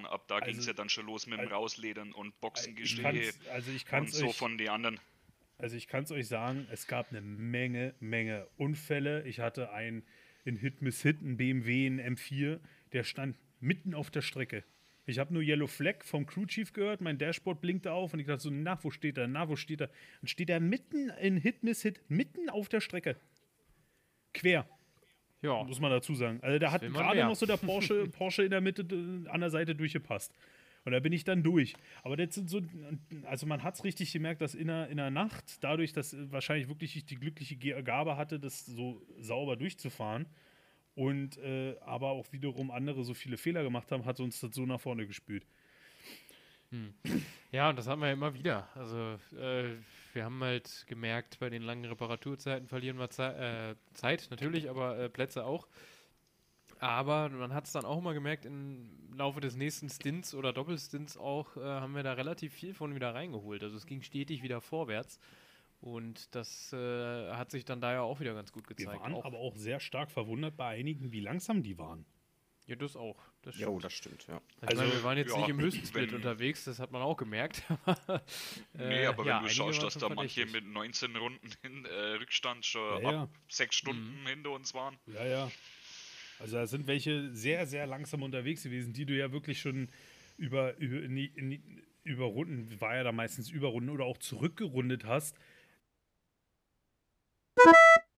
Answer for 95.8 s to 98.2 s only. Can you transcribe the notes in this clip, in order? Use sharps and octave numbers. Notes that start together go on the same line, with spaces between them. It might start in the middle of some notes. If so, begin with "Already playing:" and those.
B4
E4
E5